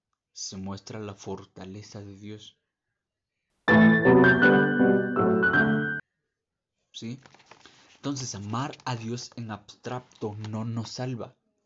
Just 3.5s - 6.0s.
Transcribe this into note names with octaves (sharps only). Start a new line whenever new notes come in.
A2 E3 A3 A6
C3 F#3 B3
G6
D3 G3 B3 F#6
B2 G3 B3
A2 F#3 A3 E6
F#6
D3 A3 G6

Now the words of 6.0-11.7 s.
¿Sí? Entonces, amar a Dios en abstracto no nos salva.